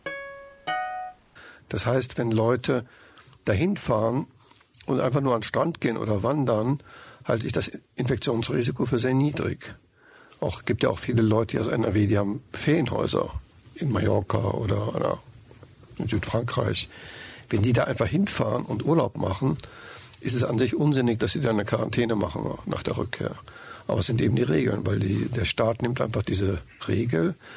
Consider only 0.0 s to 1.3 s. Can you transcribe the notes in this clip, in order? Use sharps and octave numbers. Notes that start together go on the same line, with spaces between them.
C#5
D#5 F#5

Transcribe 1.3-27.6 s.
Das heißt, wenn Leute dahin fahren und einfach nur an den Strand gehen oder wandern, halte ich das Infektionsrisiko für sehr niedrig. Auch gibt ja auch viele Leute aus NRW, die haben Ferienhäuser in Mallorca oder in Südfrankreich. Wenn die da einfach hinfahren und Urlaub machen, ist es an sich unsinnig, dass sie da eine Quarantäne machen nach der Rückkehr. Aber es sind eben die Regeln, weil die, der Staat nimmt einfach diese Regel,